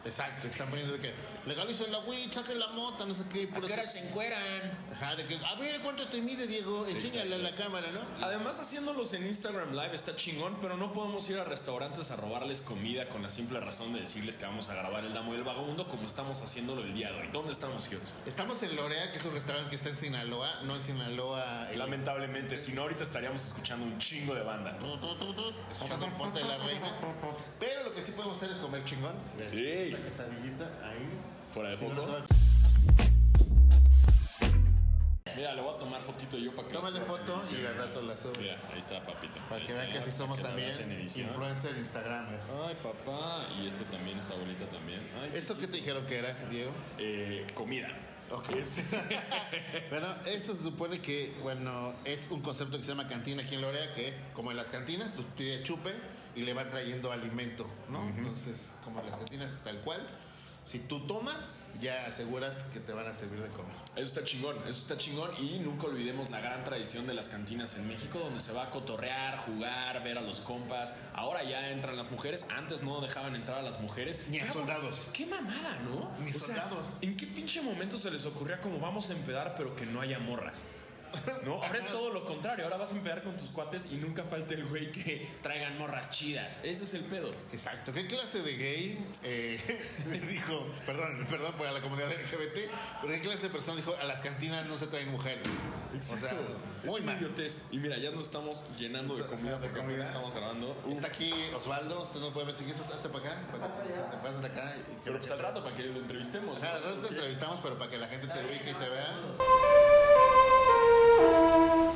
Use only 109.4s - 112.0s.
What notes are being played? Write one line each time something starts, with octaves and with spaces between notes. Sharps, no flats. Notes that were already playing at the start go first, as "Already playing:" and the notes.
Already playing: C5
D5
C5
A#4
E4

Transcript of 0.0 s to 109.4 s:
Exacto, están poniendo de que legalicen la weed, saquen la mota, no sé qué. ¿A qué se encueran? Ajá, de que, a ver cuánto te mide, Diego, enséñale a la cámara, ¿no? Además, haciéndolos en Instagram Live está chingón, pero no podemos ir a restaurantes a comida con la simple razón de decirles que vamos a grabar el Damo y el Vagabundo como estamos haciéndolo el día de hoy. ¿Dónde estamos, Hughes? Estamos en Lorea, que es un restaurante que está en Sinaloa, no en Sinaloa. en- Lamentablemente, si no, ahorita estaríamos escuchando un chingo de banda. Escuchando el ponte de la reina. Pero lo que sí podemos hacer es comer chingón. Sí. La quesadillita ahí. Fuera de foco. Mira, le voy a tomar fotito yo para que Tómale foto y al rato la subes. Mira, ahí está, papito. Para Ahí que está, vean que así somos que también influencer Instagramer. Ay, papá. Y este también, esta abuelita también. Ay, ¿Eso qué te dijeron que era, Diego? eh, comida. Ok. Es- Bueno, esto se supone que, bueno, es un concepto que se llama cantina aquí en Lorea, que es como en las cantinas, tú pides chupe y le van trayendo alimento, ¿no? Entonces, como en las cantinas tal cual, si tú tomas, ya aseguras que te van a servir de comer. Eso está chingón, eso está chingón y nunca olvidemos la gran tradición de las cantinas en México donde se va a cotorrear, jugar, ver a los compas. Ahora ya entran las mujeres, antes no dejaban entrar a las mujeres. Ni a soldados. Qué mamada, ¿no? Ni soldados. ¿En qué pinche momento se les ocurría como vamos a empedar pero que no haya morras? No, ahora es todo lo contrario. Ahora vas a empedar con tus cuates y nunca falta el güey que traigan morras chidas. Ese es el pedo. Exacto. ¿Qué clase de gay eh, le dijo, perdón, perdón por la comunidad LGBT, pero qué clase de persona dijo, a las cantinas no se traen mujeres? Exacto. O sea, es muy una mal. idiotez. Y mira, ya nos estamos llenando de comida De porque comida. estamos grabando. Uf. Está aquí Osvaldo, usted no puede ver si quieres hasta para acá, para que te pases de acá. y que Pero pues al rato para que lo entrevistemos. Ajá, al rato te entrevistamos, pero para que la gente te ubique y te vea.